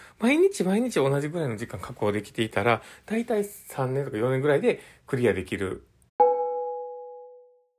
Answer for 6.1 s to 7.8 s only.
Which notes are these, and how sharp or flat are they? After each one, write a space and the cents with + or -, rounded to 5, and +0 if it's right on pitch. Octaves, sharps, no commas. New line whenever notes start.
B4 +0 G#5 +0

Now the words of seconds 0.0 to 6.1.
毎日毎日同じぐらいの時間確保できていたら、大体3年とか4年ぐらいでクリアできる